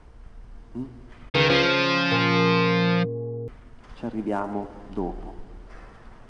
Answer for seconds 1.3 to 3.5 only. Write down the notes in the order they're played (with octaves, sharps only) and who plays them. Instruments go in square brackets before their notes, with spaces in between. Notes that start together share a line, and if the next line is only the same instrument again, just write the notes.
[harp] C#2 [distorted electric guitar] D#3
[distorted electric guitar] F3 [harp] C#4 C7
[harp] A#2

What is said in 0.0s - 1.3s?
Mm?